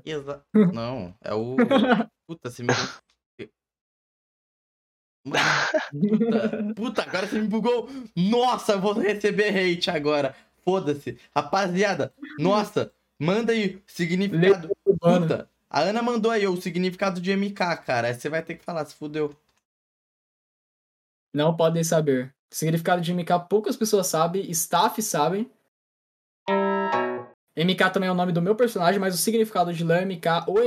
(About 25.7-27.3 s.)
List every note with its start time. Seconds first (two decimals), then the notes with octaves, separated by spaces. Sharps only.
26.48 G3 E4 A#5
26.92 B2 C#5 G#5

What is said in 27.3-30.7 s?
MK também é o nome do meu personagem, mas o significado de Léo MK ou